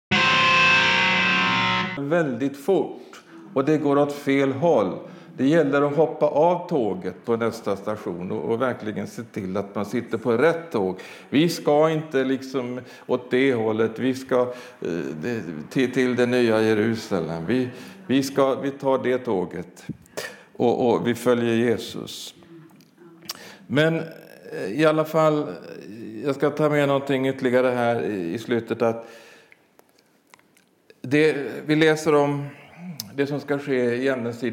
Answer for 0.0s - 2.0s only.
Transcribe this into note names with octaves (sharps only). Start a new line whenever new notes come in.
F#3 C5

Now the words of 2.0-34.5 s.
väldigt fort och det går åt fel håll. Det gäller att hoppa av tåget på nästa station och, och, verkligen se till att man sitter på rätt tåg. Vi ska inte liksom åt det hållet, vi ska eh, till, till det nya Jerusalem. Vi, vi, ska, vi tar det tåget och, och vi följer Jesus. Men eh, i alla fall, eh, jag ska ta med någonting ytterligare här i slutet. att det Vi läser om det som ska ske i ämnets tid.